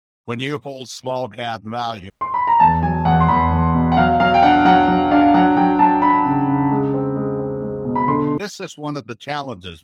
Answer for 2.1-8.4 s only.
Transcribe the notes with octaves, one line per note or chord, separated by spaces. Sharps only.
C6
B5
A#5
E2 A5
F#3 G#5
E2 F#5
C6
E2 B5
E2
B2
F#5
F#3 F5
F#3 F5
G5
D4 F#5
F#3 F#5
F#3
D4 F5
F#3 F#5
F#3 G5
F#3 A5
D4 B5
C#3
C#3
G#3
C4
G#3
C4
G#3
B2
B5
D3 C6